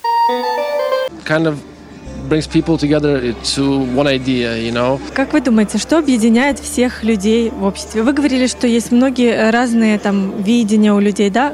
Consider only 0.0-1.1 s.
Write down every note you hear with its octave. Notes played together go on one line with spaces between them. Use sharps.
A#5
B3
A5
D5
C5
C5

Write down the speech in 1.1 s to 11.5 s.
kind of brings people together to one idea, you know. Как вы думаете, что объединяет всех людей в обществе? Вы говорили, что есть многие разные там видения у людей, да?